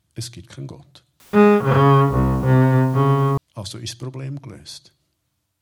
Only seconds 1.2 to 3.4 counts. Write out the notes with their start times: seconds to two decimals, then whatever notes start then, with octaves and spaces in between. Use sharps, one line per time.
1.34 G#3
1.64 C#3
2.12 C2
2.45 C3
2.94 C#3